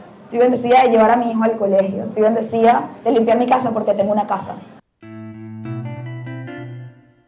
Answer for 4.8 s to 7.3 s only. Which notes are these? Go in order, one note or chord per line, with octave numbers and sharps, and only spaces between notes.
A2 E4
A2
B2 E4
D4
B2
E4
C4 E4
D4 F4
B2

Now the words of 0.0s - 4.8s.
Estoy bendecida de llevar a mi hijo al colegio. Estoy bendecida de limpiar mi casa porque tengo una casa.